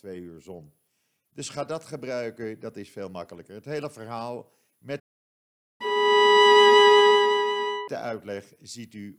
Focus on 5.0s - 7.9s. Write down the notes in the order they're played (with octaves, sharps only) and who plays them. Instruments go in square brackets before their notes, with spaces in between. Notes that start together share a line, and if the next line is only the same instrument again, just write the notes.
[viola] G#4 B5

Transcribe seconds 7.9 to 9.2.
de uitleg ziet u